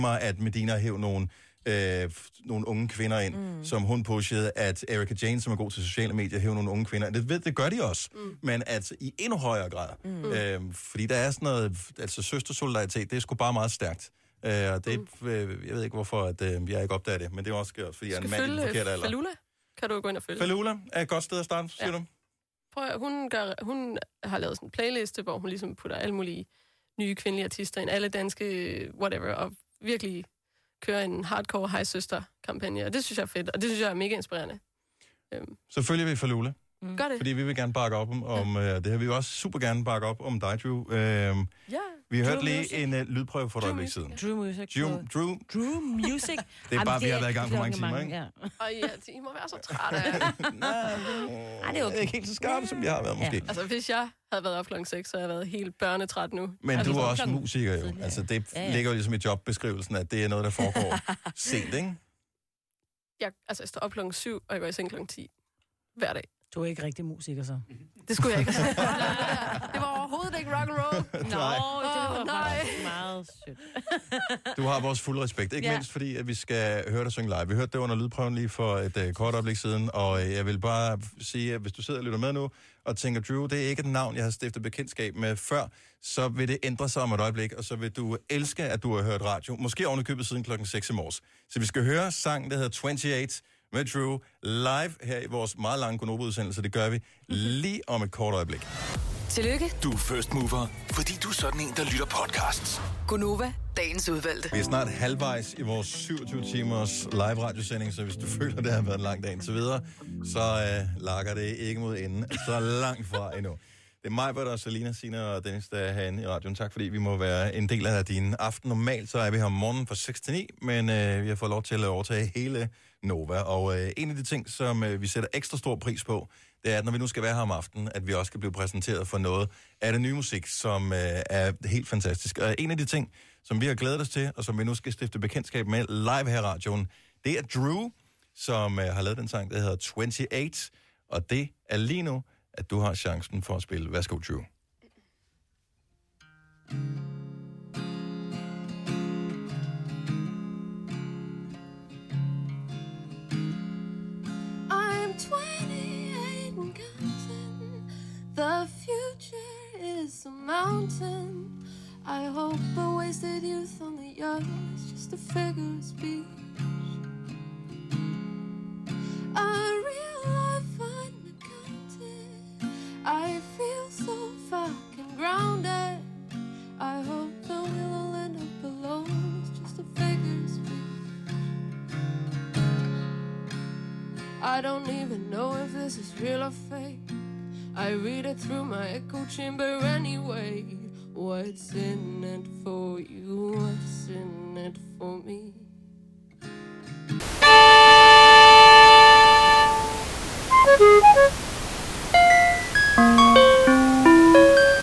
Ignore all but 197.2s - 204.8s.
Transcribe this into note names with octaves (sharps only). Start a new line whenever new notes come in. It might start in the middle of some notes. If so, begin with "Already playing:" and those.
A4 D5
C6
C#5
G#4
G#5
C#5
F5
B6
G#6
A#3
C#6
C5
C4
E4
C#5
G6